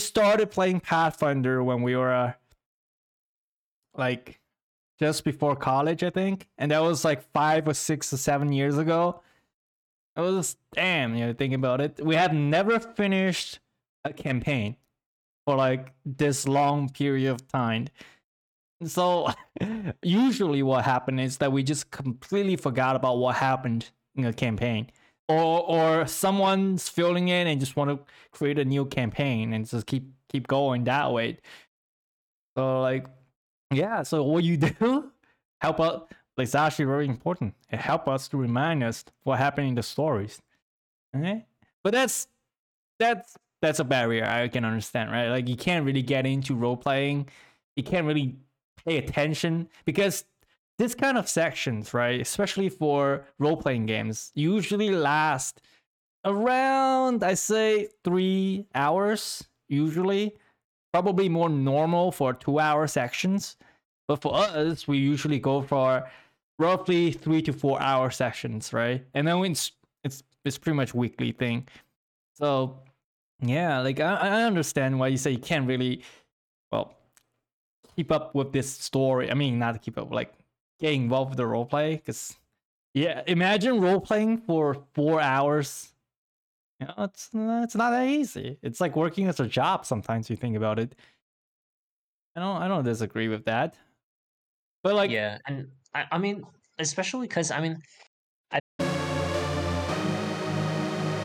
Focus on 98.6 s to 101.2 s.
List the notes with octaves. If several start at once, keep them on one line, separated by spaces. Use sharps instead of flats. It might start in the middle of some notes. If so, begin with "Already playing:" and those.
F2 D3 F3 C#5
F2 D3 F3 D5
G#2 D#3 F#3 D#5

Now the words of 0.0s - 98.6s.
started playing Pathfinder when we were uh, like just before college, I think, and that was like five or six or seven years ago. It was damn, you know, thinking about it, we have never finished a campaign for like this long period of time. So usually, what happened is that we just completely forgot about what happened in a campaign or or someone's filling in and just want to create a new campaign and just keep keep going that way. So like, yeah. So what you do help us. It's actually very important. It help us to remind us what happened in the stories. Okay, but that's that's that's a barrier I can understand, right? Like you can't really get into role playing. You can't really pay attention because this kind of sections, right, especially for role playing games, usually last around, I say, three hours, usually. Probably more normal for two hour sections. But for us, we usually go for roughly three to four hour sessions, right? And then it's it's it's pretty much weekly thing. So yeah, like I, I understand why you say you can't really well keep up with this story. I mean not keep up, like get involved with the role play because yeah imagine role playing for four hours. You know it's it's not that easy. It's like working as a job sometimes you think about it. I don't i don't disagree with that. But like yeah, and I, I mean, especially because I mean, I